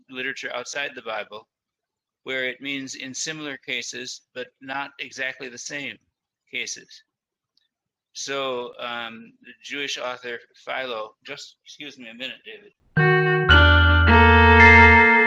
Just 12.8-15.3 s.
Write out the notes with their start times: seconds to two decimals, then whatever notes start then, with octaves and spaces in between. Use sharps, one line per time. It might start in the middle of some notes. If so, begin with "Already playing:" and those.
12.97 D#3 F#4 G6
13.49 E2 D4 F6 F#6 F#7
14.07 A#3 A4
14.60 A6 C7